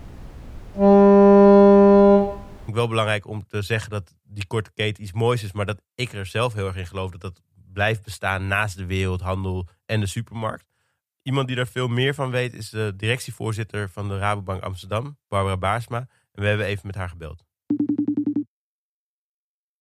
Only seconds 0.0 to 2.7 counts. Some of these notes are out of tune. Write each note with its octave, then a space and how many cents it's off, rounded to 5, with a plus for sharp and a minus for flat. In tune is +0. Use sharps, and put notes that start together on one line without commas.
G3 +35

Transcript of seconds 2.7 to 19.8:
ik wel belangrijk om te zeggen dat die korte keten iets moois is. Maar dat ik er zelf heel erg in geloof dat dat blijft bestaan naast de wereldhandel en de supermarkt. Iemand die daar veel meer van weet is de directievoorzitter van de Rabobank Amsterdam, Barbara Baarsma. En we hebben even met haar gebeld.